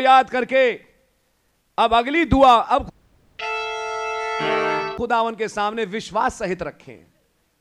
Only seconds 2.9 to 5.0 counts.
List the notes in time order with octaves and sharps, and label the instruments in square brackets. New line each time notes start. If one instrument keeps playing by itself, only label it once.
[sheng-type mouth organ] A4 F5 [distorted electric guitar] E5
[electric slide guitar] D#3 [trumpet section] A3 G4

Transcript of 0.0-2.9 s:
याद करके अब अगली दुआ अब